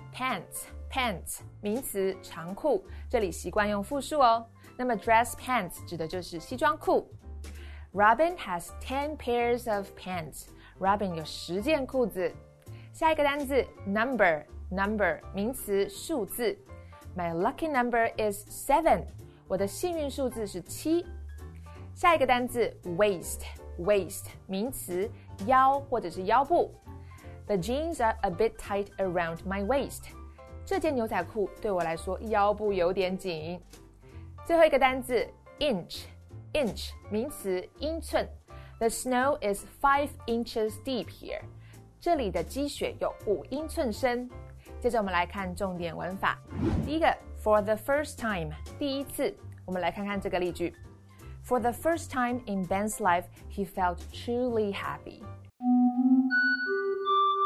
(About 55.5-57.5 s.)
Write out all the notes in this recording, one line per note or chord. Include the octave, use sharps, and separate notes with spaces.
B3
C4
F#6
G4
D6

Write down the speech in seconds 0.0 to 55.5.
pants，pants 名词，长裤，这里习惯用复数哦。那么 dress pants 指的就是西装裤。Robin has ten pairs of pants。Robin 有十件裤子。下一个单字 number，number 名词数字。My lucky number is seven。我的幸运数字是七。下一个单字 waist，waist 名词 腰或者是腰部。The jeans are a bit tight around my waist。这件牛仔裤对我来说腰部有点紧。最后一个单字 inch，inch 名词英寸。The snow is five inches deep here。这里的积雪有五英寸深。接着我们来看重点文法。第一个，for the first time，第一次。我们来看看这个例句。For the first time in Ben's life, he felt truly happy。